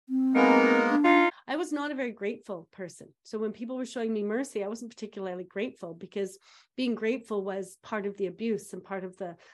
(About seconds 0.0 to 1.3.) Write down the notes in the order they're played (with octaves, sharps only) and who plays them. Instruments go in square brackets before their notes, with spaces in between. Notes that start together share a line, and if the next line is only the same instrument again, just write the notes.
[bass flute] C4
[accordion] G#3 A#3 B3 [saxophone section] D#4 A#4
[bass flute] D4
[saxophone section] D#4 F4